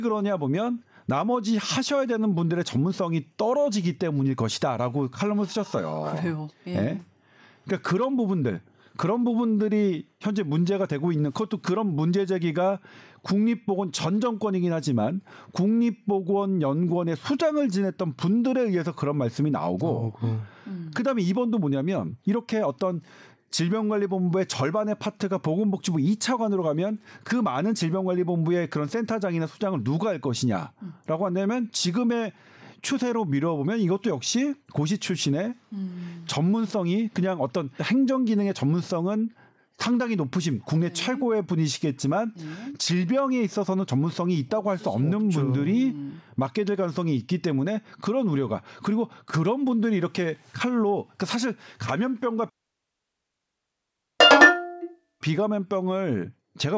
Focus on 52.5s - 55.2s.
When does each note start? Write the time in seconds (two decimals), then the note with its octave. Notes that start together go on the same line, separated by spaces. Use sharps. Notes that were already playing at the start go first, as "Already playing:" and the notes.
54.20 F5
54.31 C#4
54.41 F4